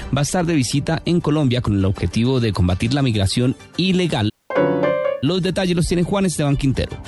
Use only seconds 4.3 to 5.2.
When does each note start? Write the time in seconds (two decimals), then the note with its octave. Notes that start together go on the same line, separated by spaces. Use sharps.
4.50 C5
4.55 F#2 D3 F3 B4 C#5
4.83 C5 D5
5.04 C#5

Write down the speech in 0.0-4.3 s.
va a estar de visita en Colombia con el objetivo de combatir la migración ilegal.